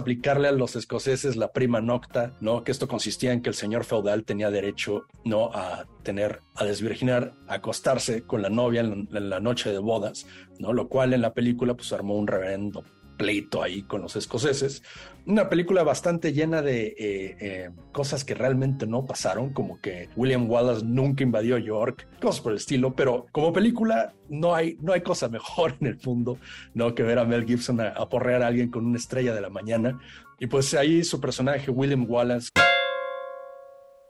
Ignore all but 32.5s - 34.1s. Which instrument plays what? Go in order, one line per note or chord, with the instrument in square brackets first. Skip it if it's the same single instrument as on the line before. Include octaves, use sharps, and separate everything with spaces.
[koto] C5 C#5 F5